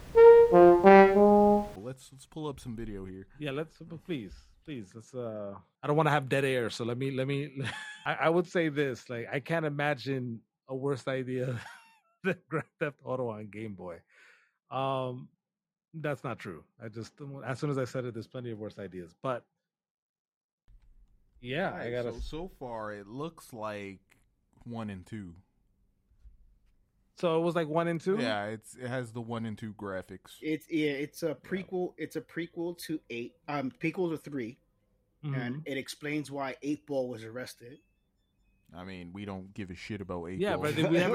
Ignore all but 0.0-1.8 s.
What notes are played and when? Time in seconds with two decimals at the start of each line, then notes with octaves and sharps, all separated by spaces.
0.16 A#4
0.53 F3
0.84 G3
1.15 G#3